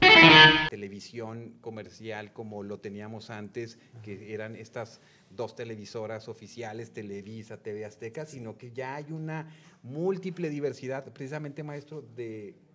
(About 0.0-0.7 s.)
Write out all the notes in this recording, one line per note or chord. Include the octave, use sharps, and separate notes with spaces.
F#4
A4
E4
E3
D#3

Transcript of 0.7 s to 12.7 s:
televisión comercial como lo teníamos antes, que eran estas dos televisoras oficiales, Televisa, TV Azteca, sino que ya hay una múltiple diversidad, precisamente maestro, de,